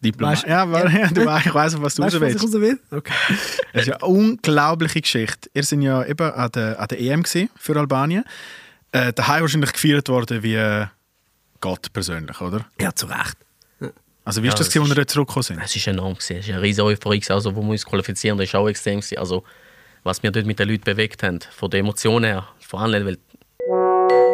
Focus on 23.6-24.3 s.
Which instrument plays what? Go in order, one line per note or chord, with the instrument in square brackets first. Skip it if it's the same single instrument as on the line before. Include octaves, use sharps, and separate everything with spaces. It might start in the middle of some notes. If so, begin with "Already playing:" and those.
Already playing: [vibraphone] B4
[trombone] F#3
[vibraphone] B4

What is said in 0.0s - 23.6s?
Diplomat. Weißt- ja, aber, ja. du weißt, ich weiss, auf was du Weißt raus du, was ich willst. raus will? Okay. Es ist ja eine unglaubliche Geschichte. Ihr seid ja eben an der, an der EM für Albanien. Äh, daheim wahrscheinlich gefeiert worden wie äh, Gott persönlich, oder? Ja, zu Recht. Also wie Ja, ist das, als dort zurückgekommen sind? Es war enorm. gewesen. Es war eine riesige Euphorie. Also, wo wir uns qualifizieren, das war auch extrem. gewesen. Also, was wir dort mit den Leuten bewegt haben, von der Emotion her, vor allem, weil